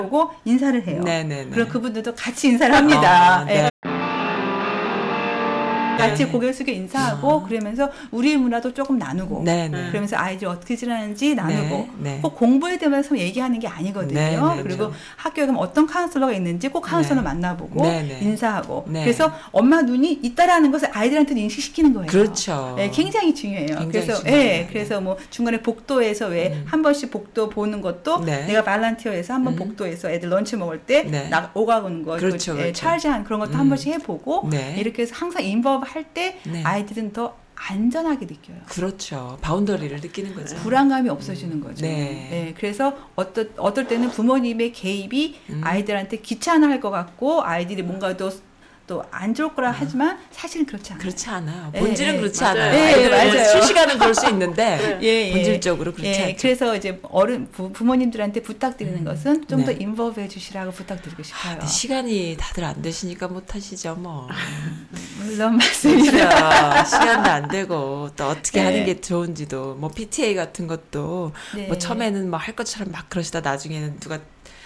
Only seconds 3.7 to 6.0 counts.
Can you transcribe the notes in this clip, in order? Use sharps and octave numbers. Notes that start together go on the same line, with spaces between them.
F2 D3
A#3 D4
F3 G#3
F2 C3 G3
F3 G#3
G#2 D#3 G3 A#3
A#3 D4
G2 D3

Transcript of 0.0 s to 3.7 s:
보고 인사를 해요. 네, 네, 네. 그럼 그분들도 같이 인사를 합니다. 아, 예, 네.